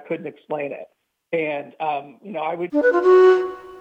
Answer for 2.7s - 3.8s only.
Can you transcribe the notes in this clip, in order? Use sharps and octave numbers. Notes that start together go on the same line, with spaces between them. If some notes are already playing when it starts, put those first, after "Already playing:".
D4
B4
F4
F#4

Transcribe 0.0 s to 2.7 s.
couldn't explain it. And, um, you know, I would